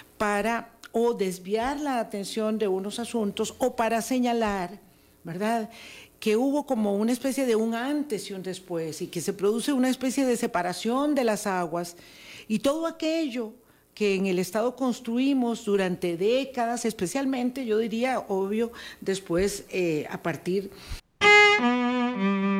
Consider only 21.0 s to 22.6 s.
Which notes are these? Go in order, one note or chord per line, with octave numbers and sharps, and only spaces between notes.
G#4
B3
G3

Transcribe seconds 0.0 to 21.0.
para o desviar la atención de unos asuntos o para señalar, ¿verdad? Que hubo como una especie de un antes y un después y que se produce una especie de separación de las aguas y todo aquello que en el Estado construimos durante décadas, especialmente, yo diría, obvio, después eh, a partir